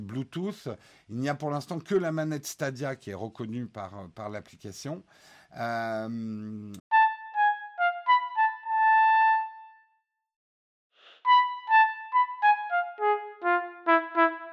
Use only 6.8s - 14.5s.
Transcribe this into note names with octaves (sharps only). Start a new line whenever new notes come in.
A5
G#5
F5
B5
A5
A5
B5
A5
B5
G#5
F5
G#4
F4
E4
E4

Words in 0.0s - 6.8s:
Bluetooth. Il n'y a pour l'instant que la manette Stadia qui est reconnue par l'application. Euh,